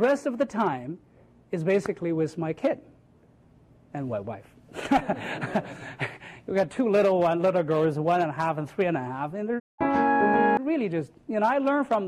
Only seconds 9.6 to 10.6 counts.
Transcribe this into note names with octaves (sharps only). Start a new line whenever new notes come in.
C#4 E4 G#5
A#3
G#3
A#3